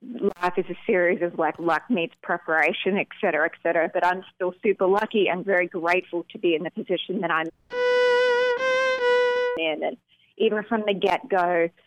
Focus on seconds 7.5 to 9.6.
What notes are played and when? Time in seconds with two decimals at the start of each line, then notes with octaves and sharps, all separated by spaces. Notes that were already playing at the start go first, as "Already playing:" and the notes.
7.75 B4
8.60 C5
9.02 B4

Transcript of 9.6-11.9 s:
in. And even from the get go